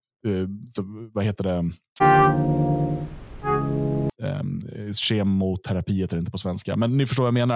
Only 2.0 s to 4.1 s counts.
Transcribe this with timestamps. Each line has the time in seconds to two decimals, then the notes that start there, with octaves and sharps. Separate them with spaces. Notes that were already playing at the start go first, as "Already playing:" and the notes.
Already playing: D#2 D3 F3 A#3 F4 G4
3.43 C#2 C#3 E3 G#3 F#4 G#4